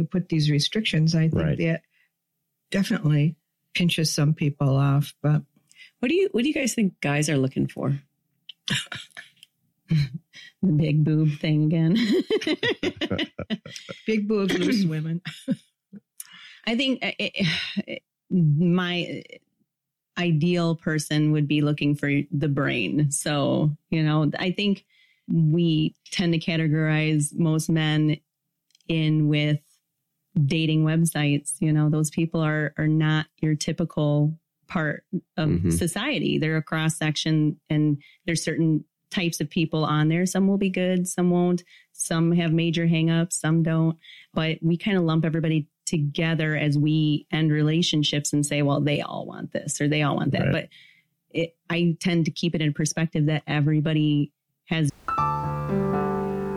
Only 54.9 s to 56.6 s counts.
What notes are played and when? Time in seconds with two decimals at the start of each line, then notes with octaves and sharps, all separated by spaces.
55.08 E6
55.18 D2 A5 D6
55.43 D2
55.69 G3
55.93 D3